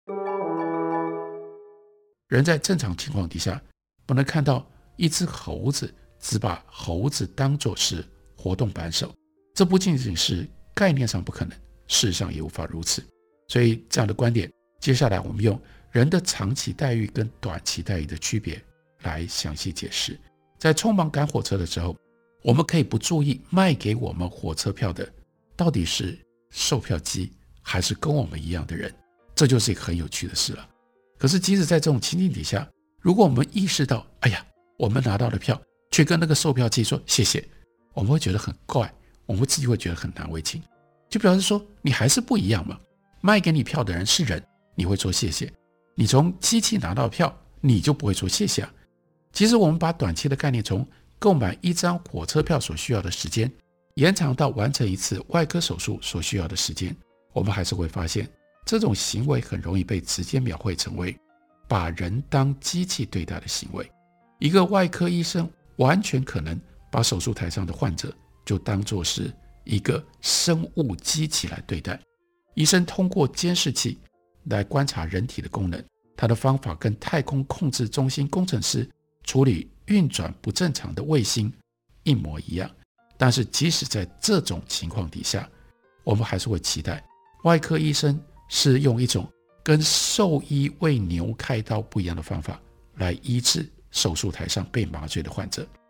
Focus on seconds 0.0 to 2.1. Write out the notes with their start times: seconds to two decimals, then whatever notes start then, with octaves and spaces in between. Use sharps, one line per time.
0.09 G3 G#4
0.26 D#5 G#5 B5
0.41 E3 G#4
0.57 D#5 G#5 B5
0.74 G#4
0.91 D#5 G#5 B5
1.07 G#4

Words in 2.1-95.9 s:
人在正常情况底下，不能看到一只猴子，只把猴子当作是活动扳手。这不仅仅是概念上不可能，事实上也无法如此。所以这样的观点，接下来我们用人的长期待遇跟短期待遇的区别来详细解释。在匆忙赶火车的时候，我们可以不注意卖给我们火车票的到底是售票机还是跟我们一样的人，这就是一个很有趣的事了。可是，即使在这种情境底下，如果我们意识到，哎呀，我们拿到了票，却跟那个售票机说谢谢，我们会觉得很怪，我们自己会觉得很难为情，就表示说你还是不一样嘛。卖给你票的人是人，你会说谢谢；你从机器拿到票，你就不会说谢谢啊。其实，我们把短期的概念从购买一张火车票所需要的时间，延长到完成一次外科手术所需要的时间，我们还是会发现。这种行为很容易被直接描绘成为把人当机器对待的行为。一个外科医生完全可能把手术台上的患者就当作是一个生物机器来对待。医生通过监视器来观察人体的功能，他的方法跟太空控制中心工程师处理运转不正常的卫星一模一样。但是，即使在这种情况底下，我们还是会期待外科医生。是用一种跟兽医为牛开刀不一样的方法来医治手术台上被麻醉的患者，